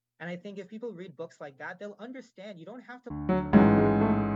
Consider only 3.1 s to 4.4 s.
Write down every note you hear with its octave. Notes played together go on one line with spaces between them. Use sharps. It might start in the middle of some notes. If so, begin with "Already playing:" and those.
Already playing: D2 D3
F#3
A1 G#2 E3 F#3
G#3
A3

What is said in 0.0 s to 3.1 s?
And I think if people read books like that, they'll understand you don't have to